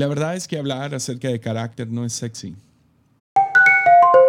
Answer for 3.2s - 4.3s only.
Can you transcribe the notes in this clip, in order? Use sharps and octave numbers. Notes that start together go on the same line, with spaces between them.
G5
F#6
C#7
F5
C6
C5